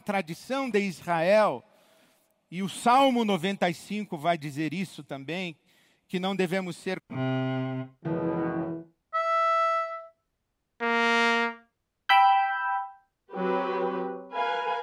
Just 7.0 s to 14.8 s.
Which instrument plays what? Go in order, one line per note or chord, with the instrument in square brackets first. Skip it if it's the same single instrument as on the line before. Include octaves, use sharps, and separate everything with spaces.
[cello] C3
[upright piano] F#1 F3 [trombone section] C#2 B2 [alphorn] E3
[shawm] E5
[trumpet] A#3
[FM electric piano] G5 B5 E6 G6
[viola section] F#3 C4 G4 B4
A#4 B4 F5 G#5